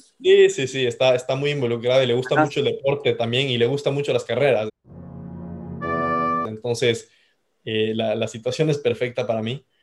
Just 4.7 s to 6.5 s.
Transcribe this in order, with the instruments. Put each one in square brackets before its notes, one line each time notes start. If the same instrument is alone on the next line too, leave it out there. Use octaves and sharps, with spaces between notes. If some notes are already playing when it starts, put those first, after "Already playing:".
[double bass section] F#1 F2 C#3
[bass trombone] E2 [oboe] D5